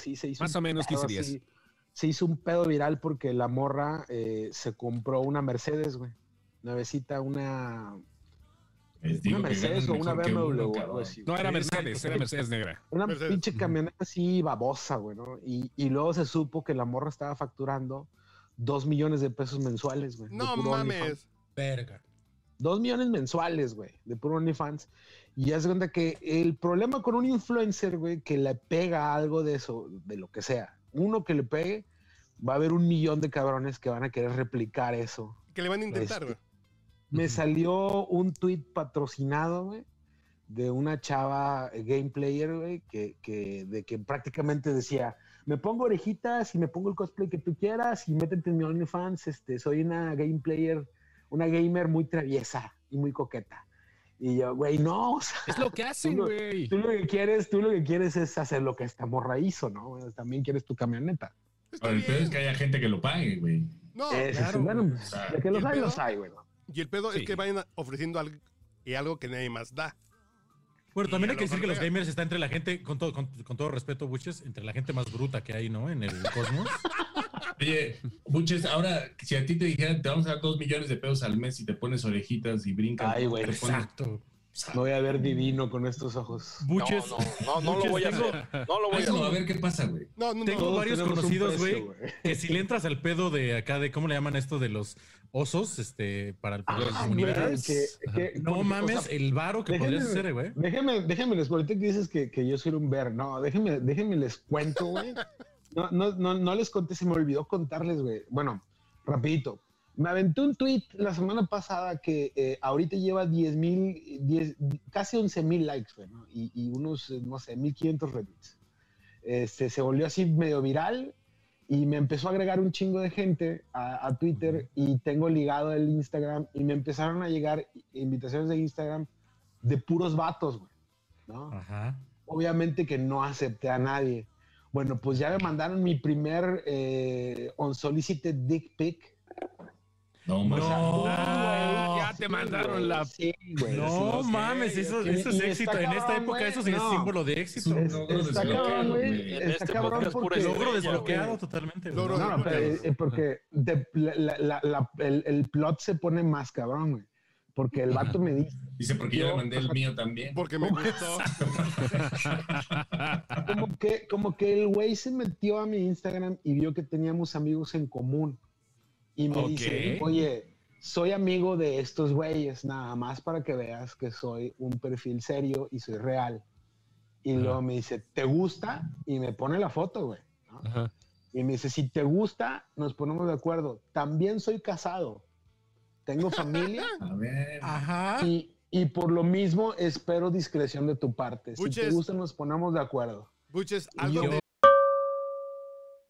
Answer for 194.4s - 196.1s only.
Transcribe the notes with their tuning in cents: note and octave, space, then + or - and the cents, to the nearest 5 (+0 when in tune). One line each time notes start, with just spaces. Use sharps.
C#5 +0 D6 +5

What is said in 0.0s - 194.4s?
así, se hizo. Más un o menos 15 pedo días. así. Se hizo un pedo viral porque la morra eh, se compró una Mercedes, güey. Nuevecita, una. Una Mercedes o una BMW, uno, algo así. No, era Mercedes, era Mercedes negra. Una Mercedes. pinche camioneta así babosa, güey, ¿no? Y, y luego se supo que la morra estaba facturando dos millones de pesos mensuales, güey. No mames. Verga. Dos millones mensuales, güey, de puro OnlyFans. Y haz cuenta que el problema con un influencer, güey, que le pega algo de eso, de lo que sea, uno que le pegue, va a haber un millón de cabrones que van a querer replicar eso. Que le van a intentar, Este, güey. Me salió un tweet patrocinado, güey, de una chava game player, güey, que, que, de que prácticamente decía, me pongo orejitas y me pongo el cosplay que tú quieras y métete en mi OnlyFans, este, soy una game player, una gamer muy traviesa y muy coqueta. Y yo, güey, no, o sea, Es lo que hacen, Tú güey. tú lo que quieres, tú lo que quieres es hacer lo que esta morra hizo, ¿no? También quieres tu camioneta. Está el bien. es que haya gente que lo pague, güey. No, es- claro, bueno, O sea, de que ¿y los hay, pedo? los hay, güey. ¿no? y el pedo Sí. es que vayan ofreciendo algo, y algo que nadie más da. Bueno, también hay que decir que los gamers está entre la gente, con todo, con, con todo respeto, Buches, entre la gente más bruta que hay, ¿no? En el cosmos. Oye, Buches, ahora, si a ti te dijeran, te vamos a dar dos millones de pesos al mes y te pones orejitas y brincas. Ay, güey, pones- Exacto. Me voy a ver divino con estos ojos. Buches. No, no, no, no lo voy a tengo- hacer. No lo voy a Hazlo, a hacer. ver qué pasa, güey. No, no, Tengo varios conocidos, güey, que si le entras al pedo de acá, de cómo le llaman esto de los osos, este, para el las Ah, comunidades. güey, que- que- No mames, o sea, el varo que déjenme- podrías hacer, güey. Déjenme, déjenme les, ahorita que dices que, que yo soy un ver, no, déjenme, déjenme les cuento, güey. No, no, no, no les conté, se me olvidó contarles, güey. Bueno, rapidito. Me aventé un tweet la semana pasada que eh, ahorita lleva 10 mil, 10, casi 11 mil likes, güey, ¿no? y, y unos, eh, no sé, 1500 retweets. Este, se volvió así medio viral y me empezó a agregar un chingo de gente a, a Twitter y tengo ligado el Instagram y me empezaron a llegar invitaciones de Instagram de puros vatos, güey, ¿no? Ajá. Obviamente que no acepté a nadie. Bueno, pues ya me mandaron mi primer eh, unsolicited dick pic. No, No. mames. Ah, ya te Sí, mandaron güey, la. Sí, güey. No sí, mames, sí, eso, eso es éxito. En esta época güey. eso sí es No. símbolo de éxito. Es- está cabrón, güey. Está este cabrón porque- Logro desbloqueado güey. totalmente. güey. Logro No, no, pero, eh, porque de- la- la- la- el, el plot se pone más cabrón, güey. Porque el vato me dice, Dice, porque yo Yo- le mandé el mío también. Porque me gustó. como que, como que el güey se metió a mi Instagram y vio que teníamos amigos en común. Y me Ok. dice, oye, soy amigo de estos güeyes, nada más para que veas que soy un perfil serio y soy real. Y Ajá. luego me dice, ¿te gusta? Y me pone la foto, güey. ¿no? Ajá. Y me dice, si te gusta, nos ponemos de acuerdo. También soy casado. Tengo familia A ver. Ajá. y, y por lo mismo espero discreción de tu parte. Si te gusta, nos ponemos de acuerdo. Buches, algo Yo te